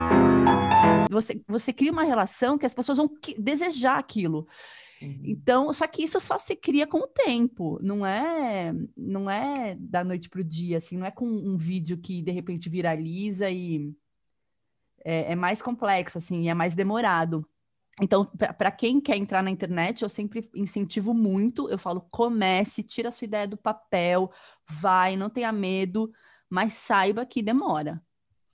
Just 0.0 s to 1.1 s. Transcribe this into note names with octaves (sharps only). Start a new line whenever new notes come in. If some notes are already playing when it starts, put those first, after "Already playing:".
Already playing: E2
C3 F3 G#3
G2 G#5
A5
E3 G#3